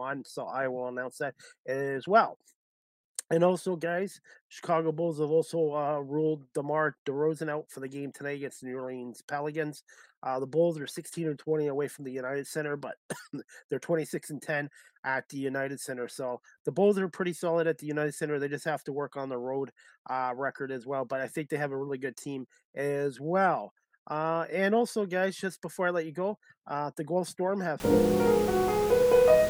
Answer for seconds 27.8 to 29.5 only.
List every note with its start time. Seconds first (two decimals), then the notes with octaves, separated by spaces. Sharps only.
27.83 G#2 F3 B3 D4 A#4
28.05 F#4
28.20 A#4
28.26 G#4
28.48 F#4
28.68 G#4
28.90 B4
29.11 B4
29.28 D#5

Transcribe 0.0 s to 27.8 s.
on, so I will announce that as well. And also, guys, Chicago Bulls have also uh, ruled DeMar DeRozan out for the game tonight against the New Orleans Pelicans. Uh, the Bulls are 16 and 20 away from the United Center, but they're 26 and 10 at the United Center. So the Bulls are pretty solid at the United Center. They just have to work on the road uh, record as well. But I think they have a really good team as well. Uh, and also, guys, just before I let you go, uh, the Guelph Storm have